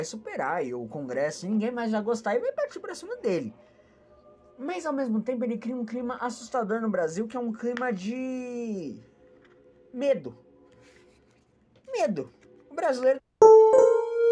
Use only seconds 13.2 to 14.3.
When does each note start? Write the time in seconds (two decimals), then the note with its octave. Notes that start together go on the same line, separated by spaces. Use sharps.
13.42 A4
13.73 C5
13.78 A#4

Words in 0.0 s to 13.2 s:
superar e o Congresso ninguém mais vai gostar e vai partir pra cima dele. Mas ao mesmo tempo ele cria um clima assustador no Brasil, que é um clima de medo. Medo. O brasileiro